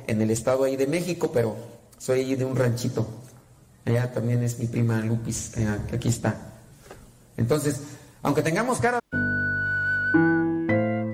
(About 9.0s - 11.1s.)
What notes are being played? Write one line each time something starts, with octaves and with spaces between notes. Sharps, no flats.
G1 F#6
E3
A2 C5 F5 B6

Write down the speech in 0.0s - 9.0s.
en el estado ahí de México, pero soy de un ranchito. Allá también es mi prima Lupis, allá, aquí está. Entonces, aunque tengamos cara